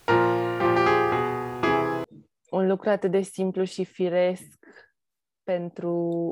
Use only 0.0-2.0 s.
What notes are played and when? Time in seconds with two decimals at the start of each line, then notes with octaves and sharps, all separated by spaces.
0.08 A#2 F3 A#4
0.60 A#2 F3 G4
0.76 G4
0.86 G#4
1.12 B2 G#4
1.63 C3 E3 G#4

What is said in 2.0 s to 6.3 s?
un lucru atât de simplu și firesc pentru